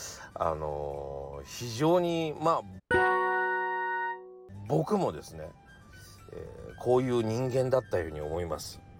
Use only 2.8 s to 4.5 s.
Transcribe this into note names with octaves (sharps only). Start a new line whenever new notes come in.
F#4 B4 A#5 F#6